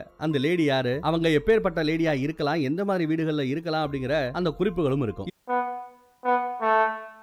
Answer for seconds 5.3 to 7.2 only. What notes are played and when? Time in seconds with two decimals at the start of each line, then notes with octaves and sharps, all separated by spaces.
5.49 B3
6.24 B3
6.62 A3